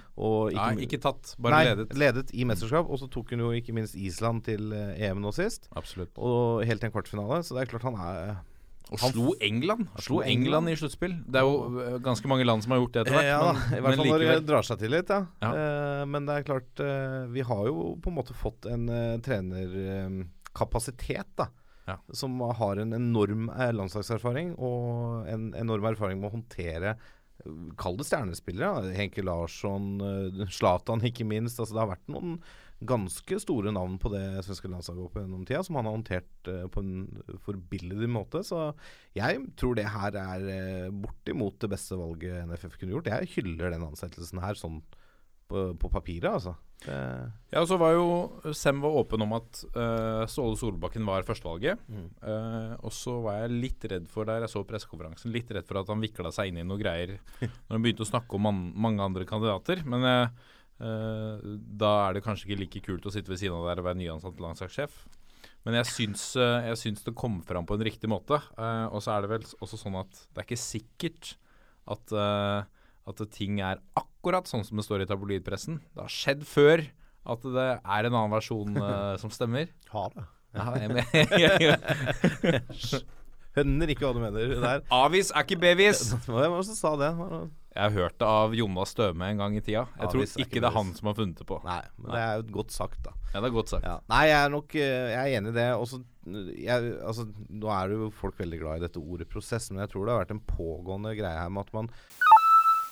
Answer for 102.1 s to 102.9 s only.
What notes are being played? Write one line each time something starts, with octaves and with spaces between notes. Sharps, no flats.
F#6
D#6
A5
E6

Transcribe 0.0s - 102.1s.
Og Nei, ikke tatt, bare nei, ledet. ledet i mesterskap. Og så tok hun jo ikke minst Island til eh, EM nå sist. Absolutt. Og helt til en kvartfinale. Så det er klart han er Og slo England. Slo England i sluttspill. Det er jo ganske mange land som har gjort det etter hvert. Ja, men, i hvert fall når det drar seg til litt, ja. Ja. Uh, men det er klart, uh, vi har jo på en måte fått en uh, trenerkapasitet, da. Ja. Som har en enorm eh, landslagserfaring og en enorm erfaring med å håndtere eh, Kall det stjernespillere. da. Henke Larsson, Slatan Zlatan ikke minst. Altså, det har vært noen ganske store navn på det svenske landslaget opp gjennom tida, som han har håndtert eh, på en forbilledlig måte. Så jeg tror det her er eh, bortimot det beste valget NFF kunne gjort. Jeg hyller den ansettelsen her sånn på, på papiret, altså. Det, Ja, og så var jo Sem var åpen om at uh, Ståle Solbakken var førstevalget. Mm. Uh, og så var jeg litt redd for der jeg så pressekonferansen, litt redd for at han vikla seg inn i noe greier når han begynte å snakke om man, mange andre kandidater. Men eh, da er det kanskje ikke like kult å sitte ved siden av der og være nyansatt landslagssjef. Men jeg syns, jeg syns det kom fram på en riktig måte. Og så er det vel også sånn at det er ikke sikkert at, at ting er akkurat sånn som det står i tabloidpressen. Det har skjedd før at det er en annen versjon uh, som stemmer. Har det. Hønner ikke hva du mener der. Avis er ikke bevis! Hvem som sa det? Jeg har hørt det av Jonas Støme en gang i tida. Jeg tror Avis ikke ikke det er han som har funnet det på. Nei, men det er jo godt sagt, da. Ja, det er godt sagt. Ja. Nei, jeg er nok eh, Jeg er enig i det. Også, jeg, altså, nå er jo folk veldig glad i dette ordet prosess, men jeg tror det har vært en pågående greie her med at man,